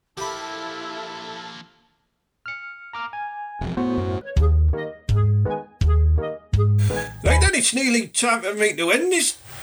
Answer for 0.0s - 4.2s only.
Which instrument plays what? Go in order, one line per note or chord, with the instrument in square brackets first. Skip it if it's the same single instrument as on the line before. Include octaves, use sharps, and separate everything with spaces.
[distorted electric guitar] F3 A#3 [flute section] E4 [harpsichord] G4 B5 [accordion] A4 A5
[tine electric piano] F6 C#7
A#5 D6 F6
G#5
[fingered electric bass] E1 F2
[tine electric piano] A2 F#4 C5 [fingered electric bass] B3
[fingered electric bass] F#2